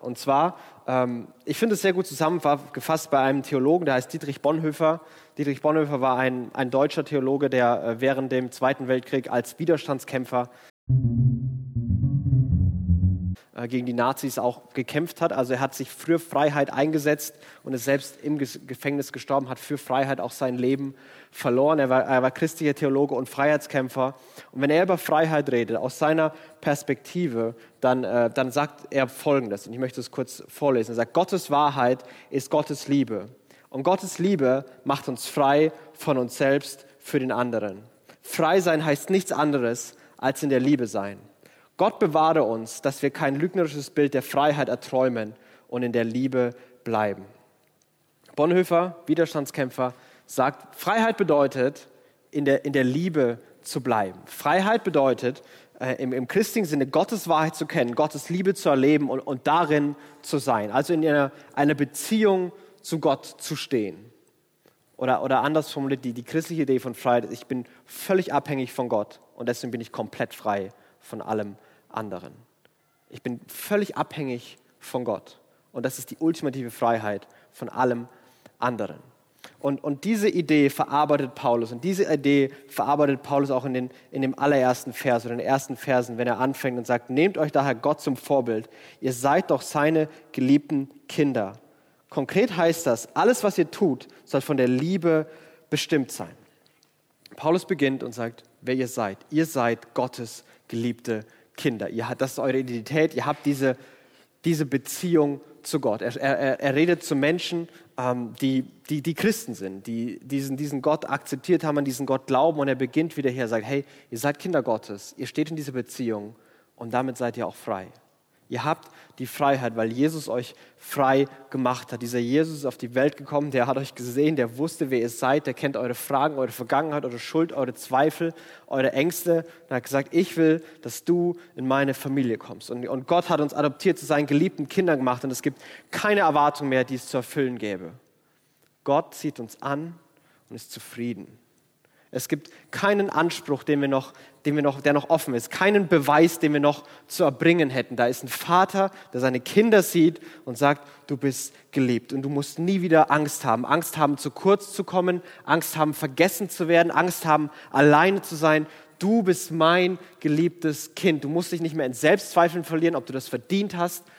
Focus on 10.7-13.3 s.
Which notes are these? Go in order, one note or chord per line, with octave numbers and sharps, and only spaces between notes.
C3
A#2
C3
A#2
F#2
C#3
C#3
C3
F2
F#2
F2
F#2